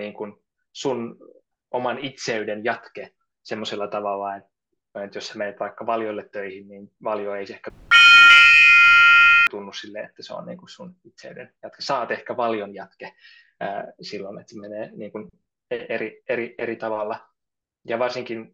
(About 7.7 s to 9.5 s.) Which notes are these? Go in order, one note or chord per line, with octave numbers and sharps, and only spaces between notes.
F6 A#6 C#7 D#7 F#7 G7
C7 D7 E7 F#7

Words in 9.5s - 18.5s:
tunnu sille, että se on niin kuin sun itseyden jatke. Saat ehkä valion jatke ää, silloin, että se menee niin kuin eri, eri, eri tavalla. Ja varsinkin